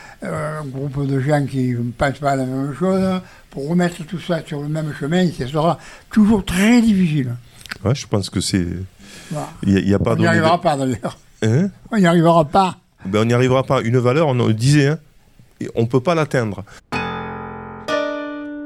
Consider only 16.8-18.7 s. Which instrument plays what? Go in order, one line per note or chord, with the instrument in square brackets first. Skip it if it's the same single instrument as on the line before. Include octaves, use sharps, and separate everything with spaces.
[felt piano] F1 D#7 [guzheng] G#4 F#5 A5
[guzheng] D4 A#4 [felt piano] D5 D#5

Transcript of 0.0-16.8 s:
euh, groupes de gens qui ne pensent pas à la même chose. Pour remettre tout ça sur le même chemin, ce sera toujours très difficile. Ouais, je pense que c'est. Voilà. Il n'y a, a pas On n'y de- arrivera pas, d'ailleurs. Hein On n'y arrivera pas. Ben, on n'y arrivera pas. Une valeur, on le disait, hein, et on ne peut pas l'atteindre.